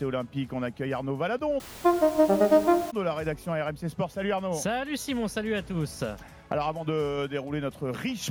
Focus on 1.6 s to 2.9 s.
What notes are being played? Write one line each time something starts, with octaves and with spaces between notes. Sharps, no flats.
F4
D#4
D#4
G3
G#3
D#4
F4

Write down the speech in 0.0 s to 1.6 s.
olympique, on accueille Arnaud Valadon